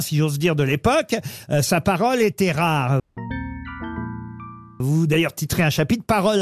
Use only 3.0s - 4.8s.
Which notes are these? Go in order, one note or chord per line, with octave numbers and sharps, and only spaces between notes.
A#2 F#3 A#3 A#5
A#1 D#2 C4 G6 A6 C#7
B5 D6 F6 F#6 B6
E2 A#3 E4 A5 G6
A#2 F3 G#3 B5
D6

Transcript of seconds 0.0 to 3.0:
si j'ose dire, de l'époque, euh, sa parole était rare.